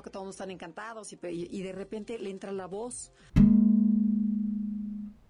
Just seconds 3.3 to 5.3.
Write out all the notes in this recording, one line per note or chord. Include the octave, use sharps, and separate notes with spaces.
G#3 A#3